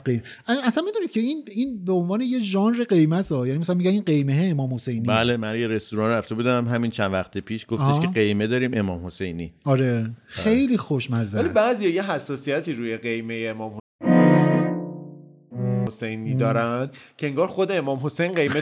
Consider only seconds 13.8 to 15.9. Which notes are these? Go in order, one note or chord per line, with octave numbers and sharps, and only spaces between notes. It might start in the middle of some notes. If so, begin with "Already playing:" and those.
D3 F3 B3 D#4
B2 G3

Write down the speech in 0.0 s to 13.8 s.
قیمه؟ اصلا می‌دونید که این این به عنوان یه ژانر قیمه است. یعنی مثلا میگن این قیمه امام حسینی. بله من یه رستوران رفته بودم. همین چند وقت پیش گفتش آها. که قیمه داریم امام حسینی. آره. خیلی خوشمزه ولی. بعضی یه حساسیتی روی قیمه امام